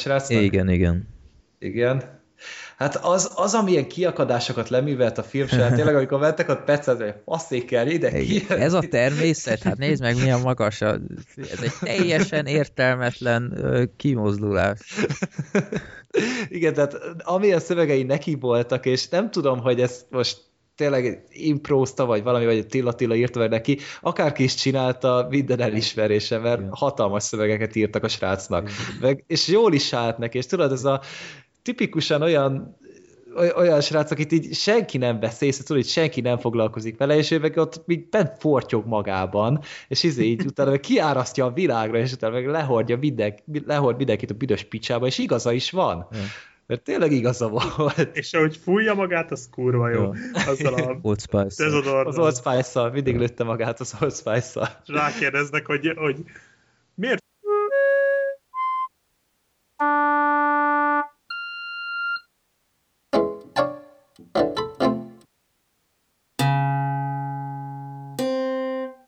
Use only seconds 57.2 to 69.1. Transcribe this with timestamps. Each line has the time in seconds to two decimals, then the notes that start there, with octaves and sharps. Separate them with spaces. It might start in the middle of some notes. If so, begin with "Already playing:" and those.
57.45 G#4
57.70 C#5
58.55 C6
59.80 D4
61.30 F6
63.13 E3 G#3 C#4
63.56 D4 C#5 F5 G5 A5
64.36 D3 E3 F#3
64.57 A4 B5
64.81 C3 F3 A3 C4
66.39 C#3
68.19 C4